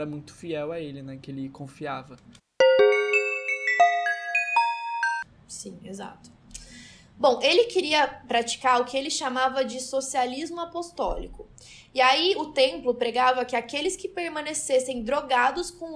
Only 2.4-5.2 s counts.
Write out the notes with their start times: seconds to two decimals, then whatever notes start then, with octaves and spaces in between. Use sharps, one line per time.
2.60 C5
2.79 G#4
2.92 C#7
3.13 E7
3.48 C#7
3.67 B6
3.80 F5
4.06 G#6
4.35 D#7
4.56 A#5
5.03 G6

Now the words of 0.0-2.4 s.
muito fiel a ele, né, que ele confiava.